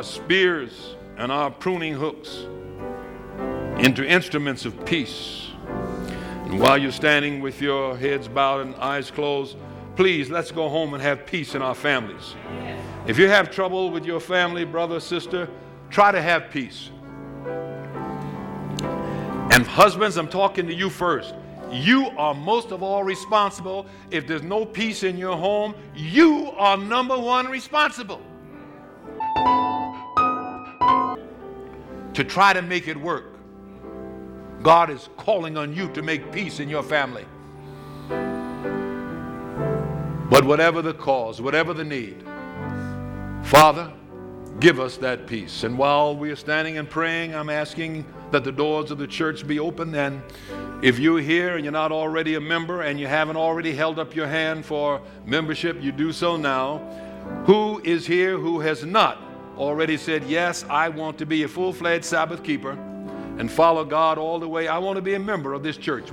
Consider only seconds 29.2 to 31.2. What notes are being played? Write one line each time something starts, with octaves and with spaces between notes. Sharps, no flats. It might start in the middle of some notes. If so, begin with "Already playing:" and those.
Already playing: A5
A5
B5
D#6
B5
C6